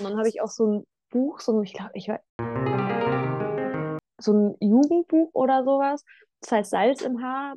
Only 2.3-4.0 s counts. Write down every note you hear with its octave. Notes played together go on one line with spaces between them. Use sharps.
A#2
C3
G#4
G3
G4
A#3 G#4
A#4
C3
G4
D#3
G#3
C4
D#3